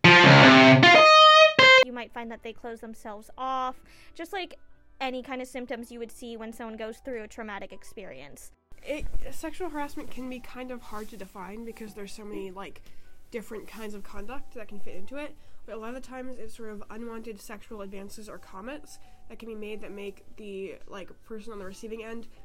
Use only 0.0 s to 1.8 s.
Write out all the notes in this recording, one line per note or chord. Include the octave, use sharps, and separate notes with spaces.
F3
C#2
C3
F4
D#5
C5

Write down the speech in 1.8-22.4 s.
You might find that they close themselves off. Just like any kind of symptoms you would see when someone goes through a traumatic experience. It, sexual harassment can be kind of hard to define because there's so many like different kinds of conduct that can fit into it. But a lot of the times it's sort of unwanted sexual advances or comments that can be made that make the like person on the receiving end